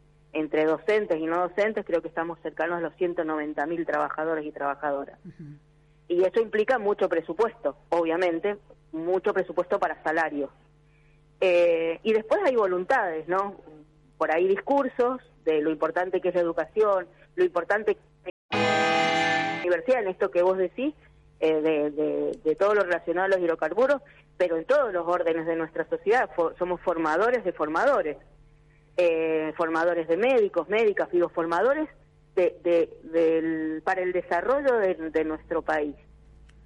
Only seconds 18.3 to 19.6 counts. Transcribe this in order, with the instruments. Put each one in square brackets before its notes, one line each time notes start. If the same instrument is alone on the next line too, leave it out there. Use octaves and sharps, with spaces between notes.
[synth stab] A2 G#3 B3 [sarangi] E3 [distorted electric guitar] D4 G#4 [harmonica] G5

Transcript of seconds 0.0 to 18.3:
entre docentes y no docentes, creo que estamos cercanos a los 190 mil trabajadores y trabajadoras. Y eso implica mucho presupuesto, obviamente, mucho presupuesto para salarios. Eh, y después hay voluntades, ¿no? Por ahí discursos de lo importante que es la educación, lo importante que es la